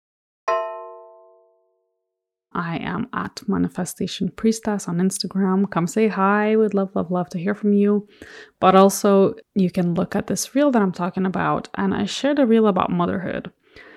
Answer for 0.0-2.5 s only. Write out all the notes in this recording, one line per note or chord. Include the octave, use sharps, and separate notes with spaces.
F#4 A#4 E5 A5 C6